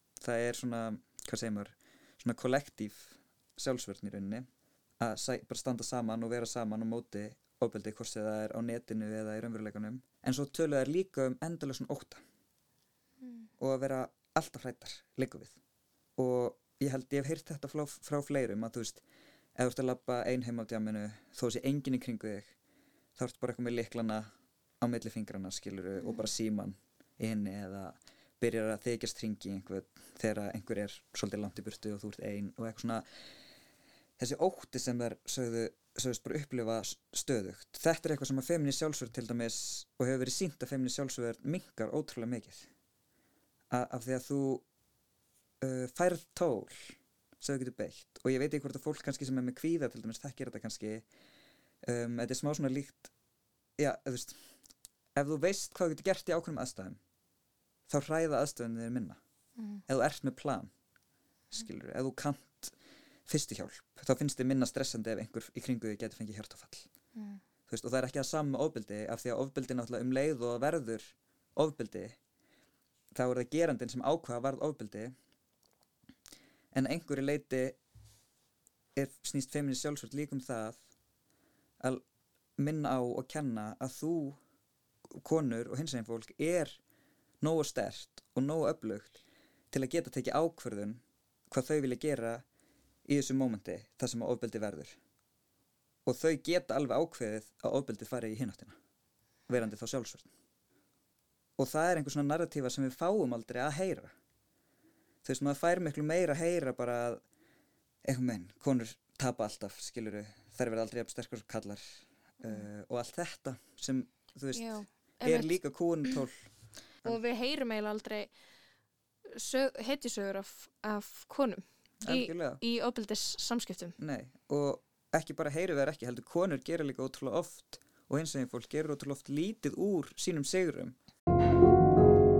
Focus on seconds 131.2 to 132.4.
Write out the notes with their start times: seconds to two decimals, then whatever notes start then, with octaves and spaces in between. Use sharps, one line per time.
131.27 F#1 F4
131.45 F#1
131.52 F4
131.62 F#1 F#4
131.80 D#3
131.96 F#1 G#4
132.14 F#1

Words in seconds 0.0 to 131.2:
Það er svona, hvað segir maður svona kollektív sjálfsvörn í rauninni að bara standa saman og vera saman og móti ofbeldi hvort það er á netinu eða í raunveruleikunum en svo töluð er líka um endalega svona óta og að vera alltaf hrættar líka við. Og ég held ég hef heyrt þetta frá, frá fleirum að þú veist ef þú ert að lappa ein heim á djáminu þó sé enginn í kringu þig þá ertu bara eitthvað með liklana á milli fingrana skiluru og bara síman í henni eða byrjar að þykjast hringi einhver þegar einhver er svolítið langt í burtu og þú ert ein og eitthvað svona þessi ótti sem þær sögðu bara upplifa stöðugt. Þetta er eitthvað sem að feminist sjálfsverð til dæmis og hefur verið sínt að feminist sjálfsverð minkar ótrúlega mikið. A af því að þú uh, færð tól sem þú getur beitt og ég veit ekki hvort að fólk kannski sem er með kvíða til dæmis þekkir þetta kannski um, þetta er smá svona líkt já, þú veist ef þú veist hvað þú getur gert í ákveðnum aðstæðum þá hræða aðstöðunni þér minna. Mm. ef þú ert með plan skilur, ef þú kant fyrstu hjálp, þá finnst þið minna stressandi ef einhver í kringu þið getur fengið hjartafall. Mm. veist, og það er ekki að sama ofbeldi af því að ofbeldi náttúrulega um leið og verður ofbeldi þá er það gerandin sem ákvaða varð ofbeldi. En einhverju leiti er snýst feminist sjálfsvöld líka um það að minna á og kenna að þú konur og hins veginn fólk er nógu stert og nógu öflugt til að geta tekið ákvörðun hvað þau vilja gera í þessu mómenti þar sem að ofbeldi verður. Og þau geta alveg ákveðið að ofbeldið fari í hináttina verandi þá sjálfsvörn. Og það er einhver svona narratífa sem við fáum aldrei að heyra. Þú veist maður fær miklu meira að heyra bara að einhver menn, konur tapa alltaf skiluru, þær verða aldrei sterkur kallar uh, og allt þetta sem þú veist Já, er líka kúntól og við heyrum eiginlega aldrei heitjusögur af, af konum Algjörlega. í ofbildis samskiptum Nei, og ekki bara heyru verð ekki heldur, konur gera líka ótrúlega oft og hins veginn fólk gerur ótrúlega oft lítið úr sínum sigurum